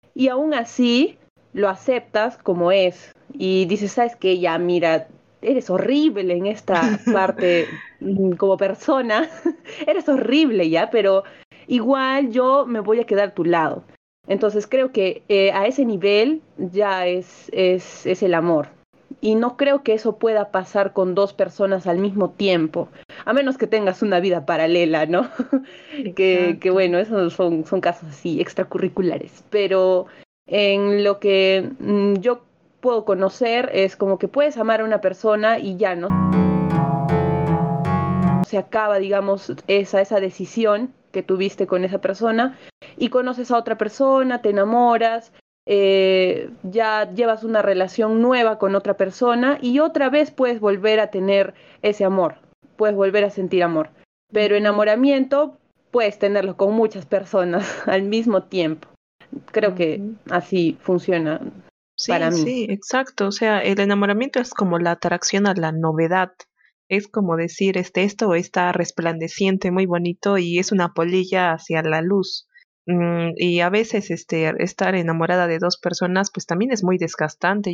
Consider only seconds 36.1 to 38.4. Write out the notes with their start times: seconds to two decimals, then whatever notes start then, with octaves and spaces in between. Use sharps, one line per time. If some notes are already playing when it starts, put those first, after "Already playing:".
Already playing: F#2 D#3 F#3 B3
36.32 F2
36.70 C#3 E3
37.09 F2
37.46 C#3 E3
37.85 F#2
38.22 C#3 F3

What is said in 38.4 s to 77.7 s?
Se acaba, digamos, esa, esa decisión que tuviste con esa persona y conoces a otra persona, te enamoras, eh, ya llevas una relación nueva con otra persona y otra vez puedes volver a tener ese amor, puedes volver a sentir amor. Pero enamoramiento puedes tenerlo con muchas personas al mismo tiempo. Creo que así funciona Sí, para mí. sí, exacto. O sea, el enamoramiento es como la atracción a la novedad. Es como decir, este, esto está resplandeciente, muy bonito y es una polilla hacia la luz. Mm, y a veces este, estar enamorada de dos personas, pues también es muy desgastante,